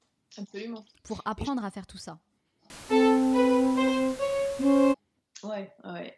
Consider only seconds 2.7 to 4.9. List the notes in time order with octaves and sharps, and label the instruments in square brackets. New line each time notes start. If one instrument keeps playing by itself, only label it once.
[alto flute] C4 [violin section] A4
[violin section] B4
C5
C#5
[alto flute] C4
[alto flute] C#4 [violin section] C5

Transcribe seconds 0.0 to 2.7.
Absolument. Pour apprendre à faire tout ça.